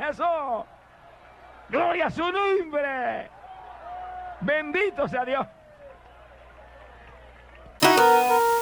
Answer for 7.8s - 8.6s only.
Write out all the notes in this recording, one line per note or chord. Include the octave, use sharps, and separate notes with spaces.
D#4 E4 F#4
B3 A#4
A#4